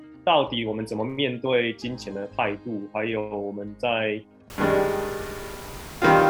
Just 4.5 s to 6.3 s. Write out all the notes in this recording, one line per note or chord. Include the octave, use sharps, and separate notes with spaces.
G2 D#3 G#3 D4
D#3 G3 C4 F4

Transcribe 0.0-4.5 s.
到底我们怎么面对金钱的态度，还有我们在